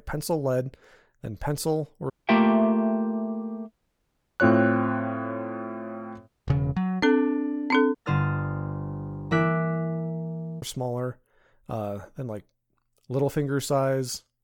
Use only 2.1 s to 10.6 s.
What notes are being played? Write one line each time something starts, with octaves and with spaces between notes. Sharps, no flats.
A3 A#3 F4 G4 E5 G5
A2 C4 F4 C#5 F#6
E1 C#3
F#3
C4 D4 A4
C4 D4 A4
G1 D3 C5 D#6 F6 A6
E3 A#3 E5 D6 F#6 B6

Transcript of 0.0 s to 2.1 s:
pencil lead, then pencil or